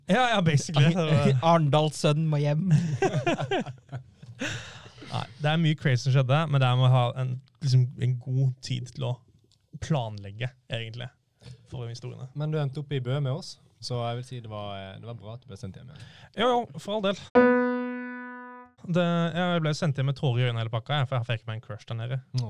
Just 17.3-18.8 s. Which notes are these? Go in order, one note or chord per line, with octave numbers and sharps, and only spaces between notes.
B3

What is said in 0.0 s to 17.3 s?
Ja, ja, basically. Arendalssønnen må hjem. Nei, det er mye crazy som skjedde, men det er med å ha en, liksom, en god tid til å planlegge, egentlig, for historiene. Men du endte opp i Bø med oss, så jeg vil si det var, det var bra at du ble sendt hjem igjen. Jo, jo, for all del.